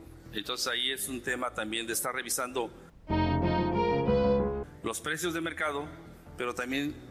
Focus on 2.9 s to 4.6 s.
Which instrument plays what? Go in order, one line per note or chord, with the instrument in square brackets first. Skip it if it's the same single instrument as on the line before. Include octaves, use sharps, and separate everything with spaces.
[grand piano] F1 [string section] D#4
[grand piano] C#3
[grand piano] F3 [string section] D#4
[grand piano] F3
[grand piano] G#3 [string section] A#4
[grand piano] C#3
[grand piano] C#2 [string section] B4
[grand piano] C#2
G#3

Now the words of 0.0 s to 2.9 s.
Entonces ahí es un tema también de estar revisando